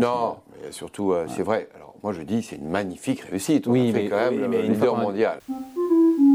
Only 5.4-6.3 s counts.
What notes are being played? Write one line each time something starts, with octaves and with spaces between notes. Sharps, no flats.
C4
F4
E4
C#4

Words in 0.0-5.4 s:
Non, mais surtout, c'est vrai. Alors, moi, je dis, c'est une magnifique réussite. On oui, fait quand même oui, mais leader mondial.